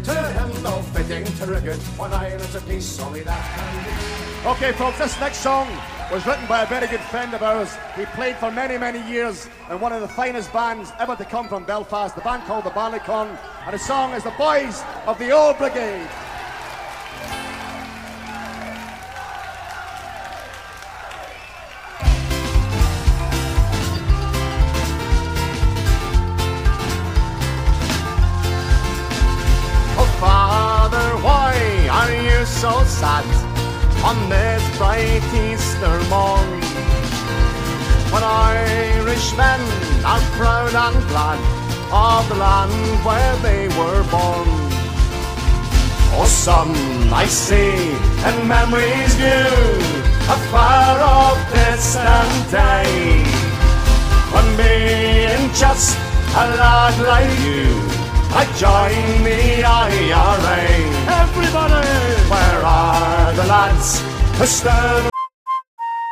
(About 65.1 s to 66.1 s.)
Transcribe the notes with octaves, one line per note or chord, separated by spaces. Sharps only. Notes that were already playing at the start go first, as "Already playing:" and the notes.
C6
C6
A#5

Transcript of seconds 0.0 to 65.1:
to him no fitting tribute One Ireland's a peace, only that can be Okay, folks, this next song was written by a very good friend of ours. He played for many, many years in one of the finest bands ever to come from Belfast, the band called the Ballycon, and the song is The Boys of the Old Brigade. So sad on this bright Easter morn? When Irishmen are proud and glad of the land where they were born. Oh, son, I see in memories new a far off distant day when being just a lad like you, I joined the IRA. Everybody! Where are the lads who stood